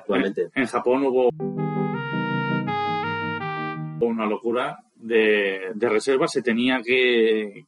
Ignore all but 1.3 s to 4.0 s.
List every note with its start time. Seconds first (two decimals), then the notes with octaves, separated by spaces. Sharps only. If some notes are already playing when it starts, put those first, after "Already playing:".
Already playing: D#3
1.40 G3 B3 G4
1.57 D#3 G#4
1.76 G3 B3 G4
1.93 C#3 A#4
2.12 E3 G3 B3 D#4
2.30 C#3
2.48 E3 G3 B3 D#4
2.67 G#2 G#4
2.85 E3 A#3 D#4
3.03 G#2 A#4
3.21 E3 A#3 D#4
3.39 D#3 G4
3.57 A#3 D#4
3.76 D#3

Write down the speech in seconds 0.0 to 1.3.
actualmente. en, en Japón hubo